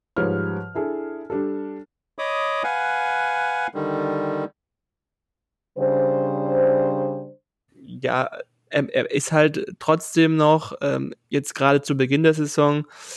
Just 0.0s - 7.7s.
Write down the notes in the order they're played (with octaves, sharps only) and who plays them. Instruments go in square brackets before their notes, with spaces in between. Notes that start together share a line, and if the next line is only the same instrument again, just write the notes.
[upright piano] G#2 F3 G3 B4 C#5 F6
D4 E4 G#4 A4
G3 D4 G4 A4
[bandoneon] C#5 D#5 B5 D6 D#6
B4 F5 F#5 G#5
D3 D#3 G3
[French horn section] C#3 G3 D4 C5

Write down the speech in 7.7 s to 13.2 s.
ja, er, er ist halt trotzdem noch ähm, jetzt gerade zu Beginn der Saison